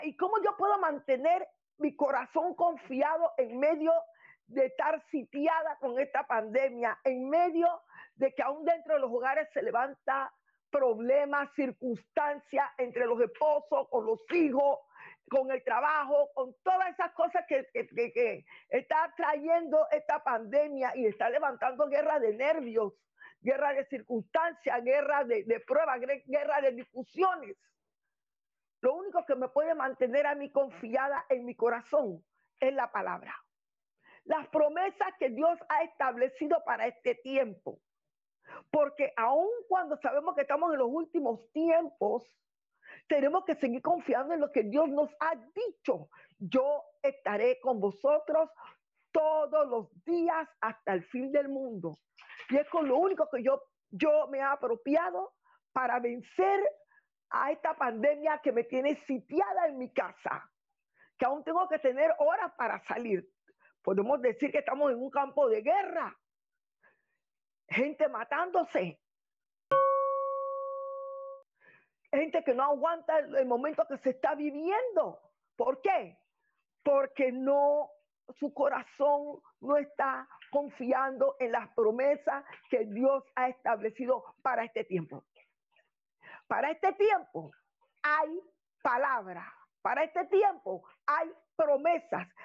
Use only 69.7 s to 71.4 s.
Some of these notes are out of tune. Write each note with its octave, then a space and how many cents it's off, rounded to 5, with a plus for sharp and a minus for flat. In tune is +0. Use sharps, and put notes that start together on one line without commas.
C#5 -45 C#6 +0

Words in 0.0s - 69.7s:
¿Y cómo yo puedo mantener mi corazón confiado en medio de estar sitiada con esta pandemia, en medio de que aún dentro de los hogares se levanta problemas, circunstancias entre los esposos, con los hijos, con el trabajo, con todas esas cosas que, está trayendo esta pandemia y está levantando guerra de nervios, guerra de circunstancias, guerra de, de pruebas, guerra de discusiones. Lo único que me puede mantener a mí confiada en mi corazón es la palabra. Las promesas que Dios ha establecido para este tiempo porque aun cuando sabemos que estamos en los últimos tiempos, Tenemos que seguir confiando en lo que Dios nos ha dicho. Yo estaré con vosotros todos los días hasta el fin del mundo. Y es con lo único que yo, yo me he apropiado para vencer a esta pandemia que me tiene sitiada en mi casa, que aún tengo que tener horas para salir. Podemos decir que estamos en un campo de guerra. Gente matándose.